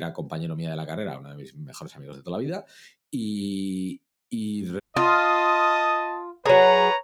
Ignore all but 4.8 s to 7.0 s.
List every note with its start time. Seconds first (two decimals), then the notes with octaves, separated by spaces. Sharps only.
4.96 F4 D#5 A5 D#6
6.46 F#3 G#4 B4 C#5 A#5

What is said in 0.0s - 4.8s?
era compañero mío de la carrera, uno de mis mejores amigos de toda la vida, y,